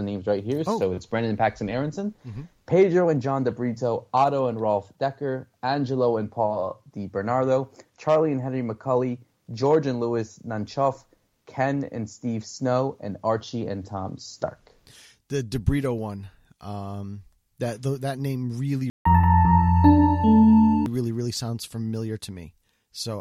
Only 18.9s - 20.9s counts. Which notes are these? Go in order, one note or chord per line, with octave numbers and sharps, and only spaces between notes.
F2 A#5
A5
A#5
F2
D4 A5
A3